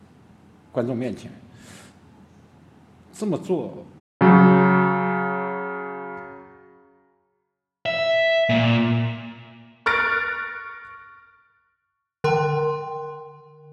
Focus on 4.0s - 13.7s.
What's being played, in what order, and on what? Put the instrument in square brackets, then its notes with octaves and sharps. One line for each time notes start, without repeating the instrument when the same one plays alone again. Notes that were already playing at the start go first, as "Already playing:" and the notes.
[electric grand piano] C#3 F#3
[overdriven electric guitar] E5
A#2
[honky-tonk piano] C#6 F6 F#6 A6 A#6 D7
[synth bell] D3 A#4 G5 C6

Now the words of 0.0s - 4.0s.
观众面前。这么做